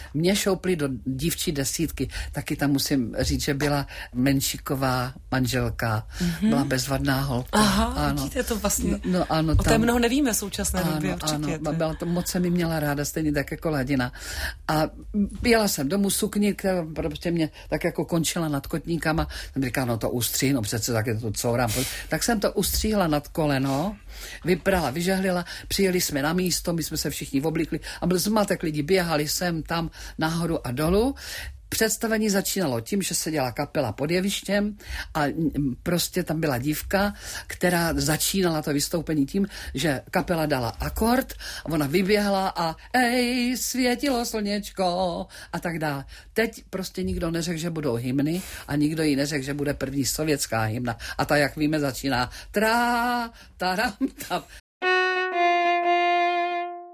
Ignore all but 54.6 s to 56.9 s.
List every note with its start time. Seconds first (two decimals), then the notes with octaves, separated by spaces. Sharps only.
54.83 F#4
55.33 F4
55.84 F4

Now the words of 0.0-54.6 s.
Mě šoupli do dívčí desítky, taky tam musím říct, že byla Menšiková manželka, mm-hmm. byla bezvadná holka. Aha, ano. vidíte to vlastně. No, no ano, o té mnoho nevíme v současné ano, době určitě. Ano, byla to, moc se mi měla ráda, stejně tak jako Ladina. A jela jsem domů sukni, která prostě mě tak jako končila nad kotníkama. Jsem říkala, no to ustří, no přece tak je to courám. Tak jsem to ustříhla nad koleno, vyprala, vyžehlila, přijeli jsme na místo, my jsme se všichni oblíkli a byl zmatek lidi, běhali sem, tam, nahoru a dolů. Představení začínalo tím, že se dělala kapela pod jevištěm a prostě tam byla dívka, která začínala to vystoupení tím, že kapela dala akord, ona vyběhla a ej, světilo slněčko a tak dále. Teď prostě nikdo neřekl, že budou hymny a nikdo jí neřekl, že bude první sovětská hymna. A ta, jak víme, začíná trá, taram, tam.